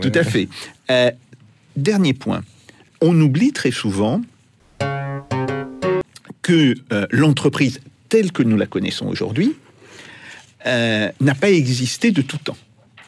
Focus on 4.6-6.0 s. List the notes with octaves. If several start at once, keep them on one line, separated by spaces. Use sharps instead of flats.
C#3
C3
C#3
D#3 F#3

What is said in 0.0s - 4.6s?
Tout à fait. Euh, dernier point. On oublie très souvent